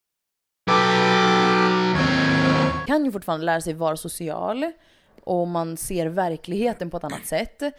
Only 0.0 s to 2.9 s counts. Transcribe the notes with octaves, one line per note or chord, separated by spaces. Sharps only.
F#3 G4 A4 B4 D6
D#2 C4 C#5